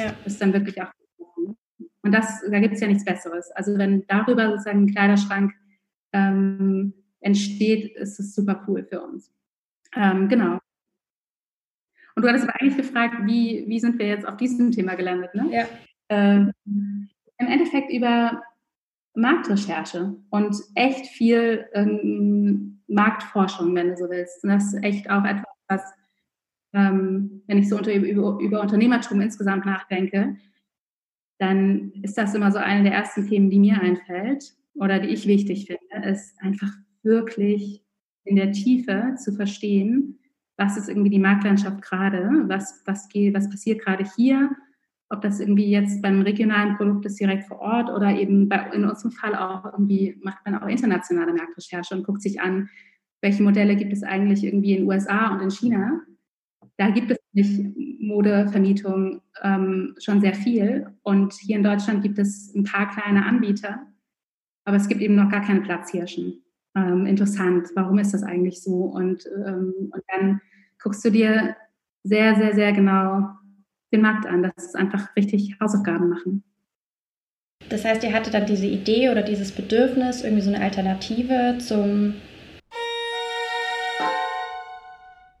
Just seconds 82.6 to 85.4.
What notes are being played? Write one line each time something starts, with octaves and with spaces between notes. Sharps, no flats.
A#4 A#6
F#5
A4 C5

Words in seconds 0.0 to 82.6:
Ja. ist dann wirklich auch. Und das, da gibt es ja nichts Besseres. Also wenn darüber sozusagen ein Kleiderschrank ähm, entsteht, ist es super cool für uns. Ähm, genau. Und du hattest aber eigentlich gefragt, wie, wie sind wir jetzt auf diesem Thema gelandet? Ne? Ja. Ähm, Im Endeffekt über Marktrecherche und echt viel ähm, Marktforschung, wenn du so willst. Und das ist echt auch etwas, was, ähm, wenn ich so unter, über, über Unternehmertum insgesamt nachdenke, dann ist das immer so eine der ersten Themen, die mir einfällt oder die ich wichtig finde, ist einfach wirklich in der Tiefe zu verstehen, was ist irgendwie die Marktlandschaft gerade, was, was, was passiert gerade hier, ob das irgendwie jetzt beim regionalen Produkt ist direkt vor Ort oder eben bei, in unserem Fall auch irgendwie macht man auch internationale Marktrecherche und guckt sich an, welche Modelle gibt es eigentlich irgendwie in den USA und in China. Da gibt es nicht Modevermietung ähm, schon sehr viel und hier in Deutschland gibt es ein paar kleine Anbieter, aber es gibt eben noch gar keine Platzhirschen. Ähm, interessant, warum ist das eigentlich so? Und, ähm, und dann guckst du dir sehr, sehr, sehr genau den Markt an. Das ist einfach richtig Hausaufgaben machen. Das heißt, ihr hattet dann diese Idee oder dieses Bedürfnis, irgendwie so eine Alternative zum